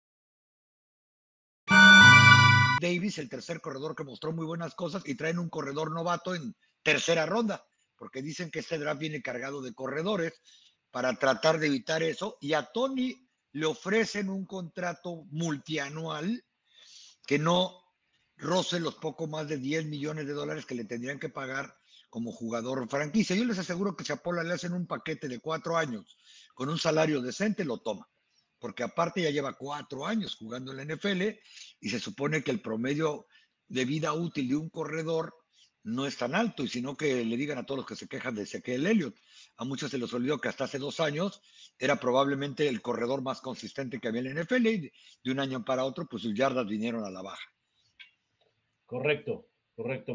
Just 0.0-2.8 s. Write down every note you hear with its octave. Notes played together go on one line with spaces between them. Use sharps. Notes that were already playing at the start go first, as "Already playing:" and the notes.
G3 D#4 D6 F#6
G#2 C3 B5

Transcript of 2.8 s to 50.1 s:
Davis, el tercer corredor que mostró muy buenas cosas, y traen un corredor novato en tercera ronda? Porque dicen que este draft viene cargado de corredores para tratar de evitar eso. Y a Tony le ofrecen un contrato multianual que no roce los poco más de 10 millones de dólares que le tendrían que pagar como jugador franquicia. Yo les aseguro que si a Pola le hacen un paquete de cuatro años con un salario decente, lo toma. Porque aparte ya lleva cuatro años jugando en la NFL y se supone que el promedio de vida útil de un corredor no es tan alto, y sino que le digan a todos los que se quejan de Ezequiel Elliott, a muchos se les olvidó que hasta hace dos años era probablemente el corredor más consistente que había en la NFL y de un año para otro, pues sus yardas vinieron a la baja. Correcto, correcto.